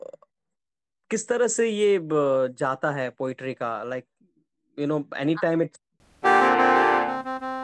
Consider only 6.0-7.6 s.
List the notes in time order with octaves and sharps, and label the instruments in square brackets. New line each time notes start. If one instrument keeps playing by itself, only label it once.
[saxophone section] A#2 D3 [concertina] G4
[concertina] C4
C4
G4
C4
C4
C4
C4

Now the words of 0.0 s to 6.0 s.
किस तरह से ये जाता है पोइट्री का? Like you know any time it